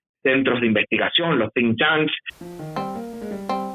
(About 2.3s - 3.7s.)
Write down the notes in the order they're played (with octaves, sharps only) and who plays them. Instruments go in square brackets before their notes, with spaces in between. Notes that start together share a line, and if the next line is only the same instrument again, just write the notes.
[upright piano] F3
D#3
[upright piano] G3 [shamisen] C4
[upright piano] A#3
A#3
G#3
G3
[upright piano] G3 [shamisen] C4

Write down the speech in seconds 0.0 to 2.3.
centros de investigación, los think tanks,